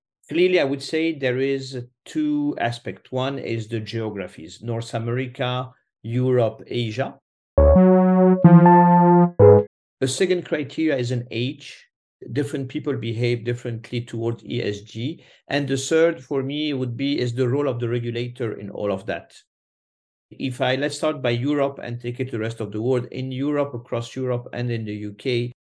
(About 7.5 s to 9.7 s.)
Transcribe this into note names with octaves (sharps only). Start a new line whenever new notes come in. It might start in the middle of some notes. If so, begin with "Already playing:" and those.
D2 C#5
F#3
E3 F3
A5
G#2 G#4 B4